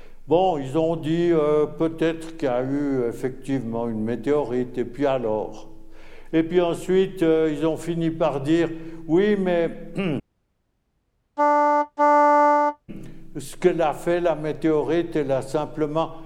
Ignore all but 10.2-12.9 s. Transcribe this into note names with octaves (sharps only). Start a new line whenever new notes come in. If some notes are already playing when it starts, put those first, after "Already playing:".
D4
D4